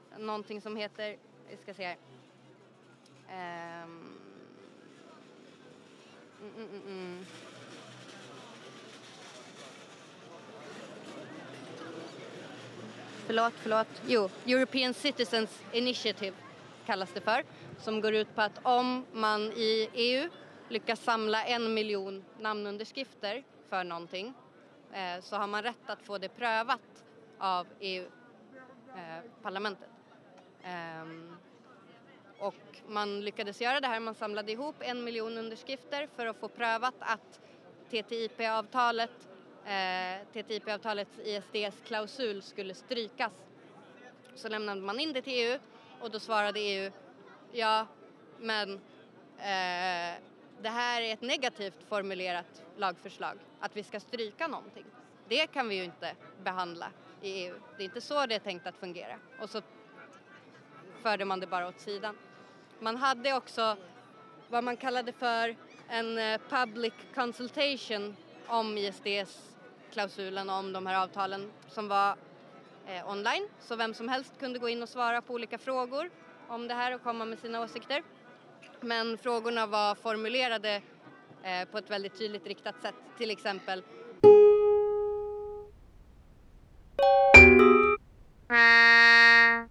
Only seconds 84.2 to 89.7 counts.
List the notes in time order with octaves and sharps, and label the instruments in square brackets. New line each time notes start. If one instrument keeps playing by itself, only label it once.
[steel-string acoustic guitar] G#4
[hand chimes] C#5 G5
[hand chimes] B3 F#4 G4 [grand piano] D7
[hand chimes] G#4 D#6 E6
[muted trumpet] A#3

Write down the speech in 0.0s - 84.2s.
någonting som heter, vi ska se här, eh, mm, mm, mm, mm. förlåt, förlåt, jo, European Citizens Initiative kallas det för, som går ut på att om man i EU lyckas samla en miljon namnunderskrifter för någonting eh, så har man rätt att få det prövat av EU-parlamentet. Eh, ehm, och man lyckades göra det här, man samlade ihop en miljon underskrifter för att få prövat att TTIP-avtalet, eh, TTIP-avtalets ISDS-klausul skulle strykas. Så lämnade man in det till EU och då svarade EU ja, men eh, det här är ett negativt formulerat lagförslag, att vi ska stryka någonting. Det kan vi ju inte behandla i EU. Det är inte så det är tänkt att fungera. Och så förde man det bara åt sidan. Man hade också vad man kallade för en eh, public consultation om ISDS-klausulen och om de här avtalen som var eh, online så vem som helst kunde gå in och svara på olika frågor om det här och komma med sina åsikter. Men frågorna var formulerade eh, på ett väldigt tydligt riktat sätt. Till exempel,